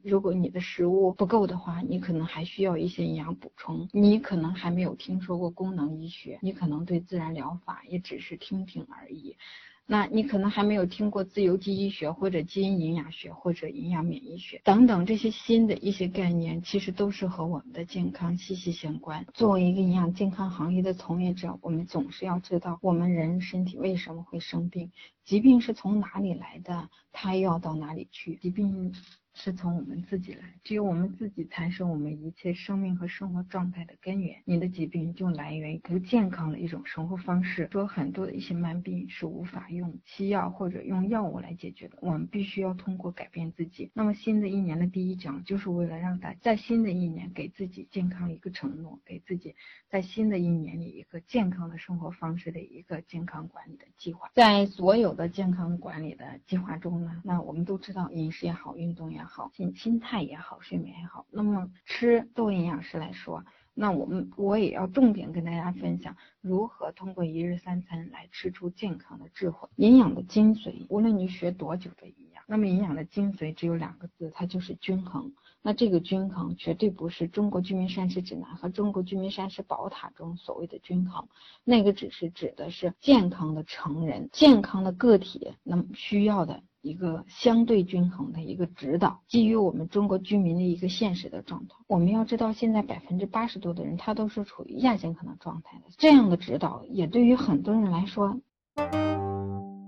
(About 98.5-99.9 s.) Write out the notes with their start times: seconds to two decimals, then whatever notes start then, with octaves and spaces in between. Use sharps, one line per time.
98.78 F2 D4
98.92 G2 D#4